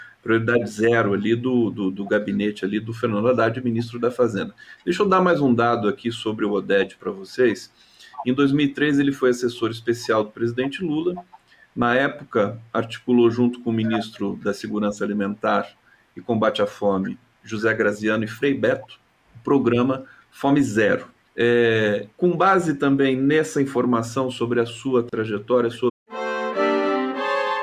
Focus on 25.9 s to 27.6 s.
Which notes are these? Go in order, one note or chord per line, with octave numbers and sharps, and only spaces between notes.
A3 F#4 C5
G3 A#3 D4 G4 D5 E5
C4 G4
G#4 C5 C#5 A5 C6